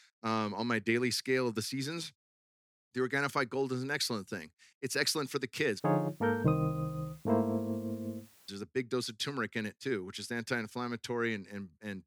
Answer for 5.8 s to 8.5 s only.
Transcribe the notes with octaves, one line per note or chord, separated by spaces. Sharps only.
D3 F3 D#4 F4 G#4 C#5
G#2 A#3 A4 A#4 G6
C2 D#3 C5 D#6
G#2 A3 A#3 E4 C5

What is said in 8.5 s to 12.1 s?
There's a big dose of turmeric in it too, which is anti-inflammatory and and, and